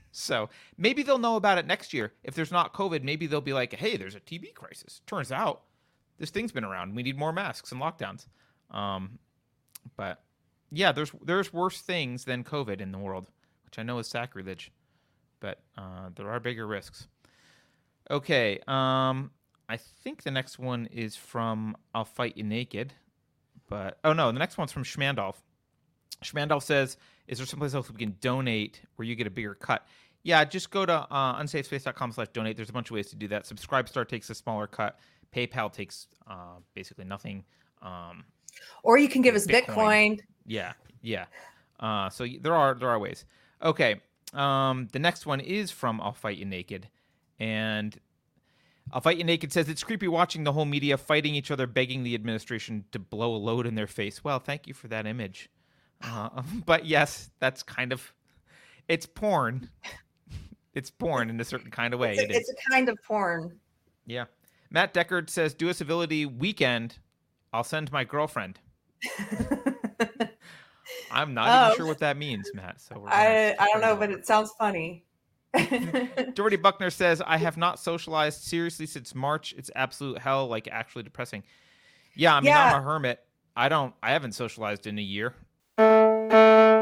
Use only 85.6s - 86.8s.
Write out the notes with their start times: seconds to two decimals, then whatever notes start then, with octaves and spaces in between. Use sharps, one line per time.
85.79 A3
86.31 A3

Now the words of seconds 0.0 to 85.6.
So maybe they'll know about it next year. If there's not COVID, maybe they'll be like, hey, there's a TB crisis. Turns out this thing's been around. We need more masks and lockdowns. Um, but yeah, there's there's worse things than COVID in the world, which I know is sacrilege, but uh, there are bigger risks. Okay, um, I think the next one is from "I'll Fight You Naked," but oh no, the next one's from Schmandolf. Schmandolf says, "Is there someplace else we can donate where you get a bigger cut?" Yeah, just go to uh, unsafespace.com slash donate. There's a bunch of ways to do that. Subscribe Star takes a smaller cut. PayPal takes uh, basically nothing. Um, Or you can give us Bitcoin. Bitcoin. yeah, yeah. Uh, so there are there are ways. Okay. Um, the next one is from "I'll Fight You Naked," and "I'll Fight You Naked" says it's creepy watching the whole media fighting each other, begging the administration to blow a load in their face. Well, thank you for that image. Uh, but yes, that's kind of it's porn. It's porn in a certain kind of way. It's It a, is. it's a kind of porn. Yeah. Matt Deckard says, "Do a civility weekend. I'll send my girlfriend." I'm not Oh. even sure what that means, Matt. So we're I I don't know, but it sounds funny. Doherty Buckner says, "I have not socialized seriously since March. It's absolute hell, like actually depressing." Yeah, I mean, Yeah. I'm a hermit. I don't. I haven't socialized in a year,